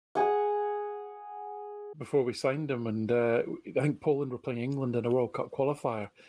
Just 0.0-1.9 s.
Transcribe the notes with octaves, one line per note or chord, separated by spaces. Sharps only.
G#4 F#5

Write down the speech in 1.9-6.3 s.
before we signed him, and uh, I think Poland were playing England in a World Cup qualifier.